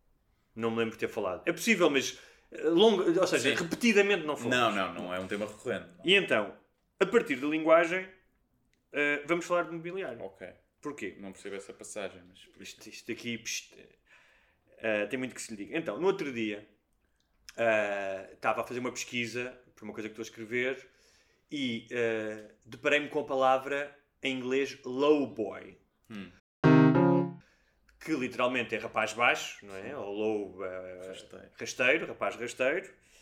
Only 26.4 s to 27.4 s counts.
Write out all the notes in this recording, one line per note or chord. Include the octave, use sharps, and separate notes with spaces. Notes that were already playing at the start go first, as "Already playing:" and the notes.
C3 D#3
C#3 F3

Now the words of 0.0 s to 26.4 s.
Não me lembro de ter falado. É possível, mas. uh, Longo, ou seja, Sim. repetidamente não falamos. Não, não, não é um tema recorrente. E então, a partir da linguagem, eh, vamos falar de mobiliário. Ok. Porquê? Não percebo essa passagem, mas. Isto, isto aqui pst, eh, tem muito que se lhe diga. Então, no outro dia, eh, estava a fazer uma pesquisa para uma coisa que estou a escrever e eh, deparei-me com a palavra em inglês low boy.